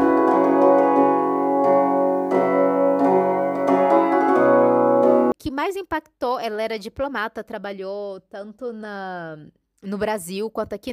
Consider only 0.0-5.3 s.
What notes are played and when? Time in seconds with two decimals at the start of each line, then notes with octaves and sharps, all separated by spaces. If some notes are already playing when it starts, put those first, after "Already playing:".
Already playing: C#3 E4 F#4 B4 C#5
0.17 G#4
0.27 C#3 F#3 C#4 F#4
0.44 G#4 C#5
0.61 F#4 B4
0.78 G#4 C#5
0.96 C#3 F#3
1.64 C#3 F#3
2.31 C#3 F#3 B4 E5
2.99 C#3
3.04 F#3
3.55 E5
3.67 C#3 F#3 G#4 C#5
3.90 E4 G#4
4.12 F#4
4.21 G#4
4.28 C#4 F#4
4.35 B2 F#3
5.03 B2 F#3